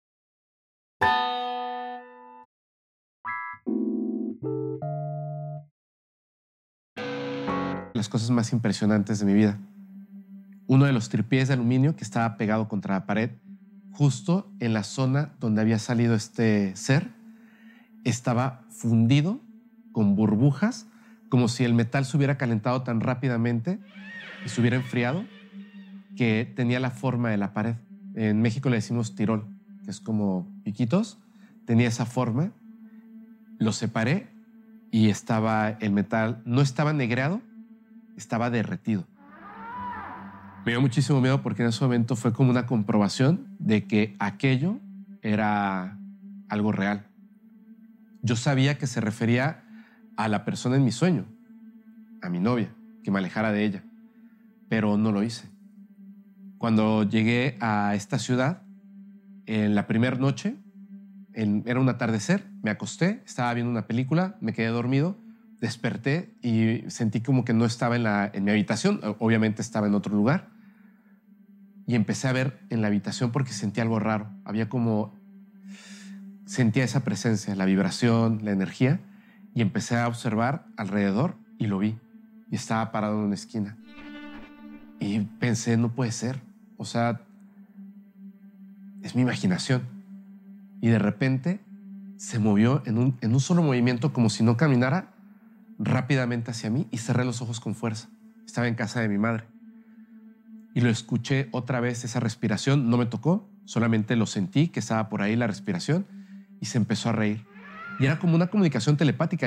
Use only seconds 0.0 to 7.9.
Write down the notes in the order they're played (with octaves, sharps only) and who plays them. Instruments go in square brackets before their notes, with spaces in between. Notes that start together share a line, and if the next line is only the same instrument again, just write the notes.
[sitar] B3 [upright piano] A5 B5 A6
[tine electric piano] B5 D6 E6 G#6 B6 C7
A3 B3 C4 D#4 E4 F#4
C3 D#4 G4 A4
D3 D#5 F5
[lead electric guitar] A2 C#3 [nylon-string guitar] B3
[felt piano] F#1 C#6